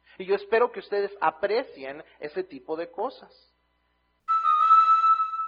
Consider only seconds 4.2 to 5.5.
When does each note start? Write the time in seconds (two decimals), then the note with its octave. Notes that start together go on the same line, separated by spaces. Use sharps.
4.29 E6
4.44 D#6
4.60 E6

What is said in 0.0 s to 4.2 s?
Y yo espero que ustedes aprecien ese tipo de cosas.